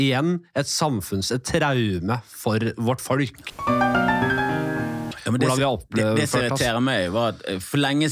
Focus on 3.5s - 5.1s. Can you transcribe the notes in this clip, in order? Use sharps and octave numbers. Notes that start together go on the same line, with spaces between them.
C#6
B2 D5 D6
G5 G6
F#3 F5 F6
A5 A6
C3 G#6
G6
G#5 G#6
D#3
A#2